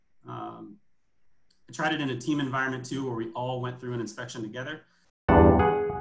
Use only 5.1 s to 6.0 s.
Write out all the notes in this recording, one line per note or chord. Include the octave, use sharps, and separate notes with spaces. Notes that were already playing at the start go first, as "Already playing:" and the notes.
E2 G2 F#5 A5
G#4 F#5